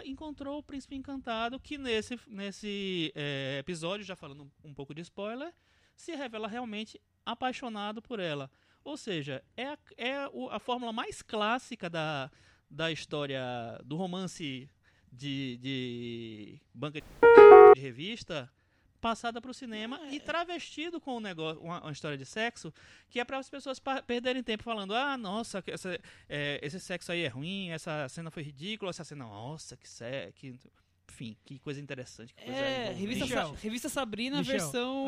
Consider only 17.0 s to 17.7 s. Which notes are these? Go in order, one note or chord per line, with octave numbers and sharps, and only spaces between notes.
A#4
G#4
F#4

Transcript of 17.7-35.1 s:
de revista passada para o cinema e travestido com um negócio, uma, uma história de sexo que é para as pessoas perderem tempo falando ah nossa essa- é, esse sexo aí é ruim essa cena foi ridícula essa cena nossa que sexo enfim que coisa interessante que coisa É, revista, Michel. Sa- revista Sabrina, Michel, versão